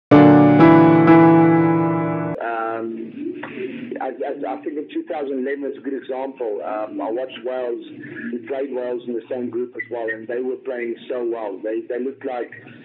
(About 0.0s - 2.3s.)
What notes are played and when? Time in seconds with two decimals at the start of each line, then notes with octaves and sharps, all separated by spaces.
0.11 A#2 D3 F#3 A#3 D4
0.59 E3 E4
1.07 E3 E4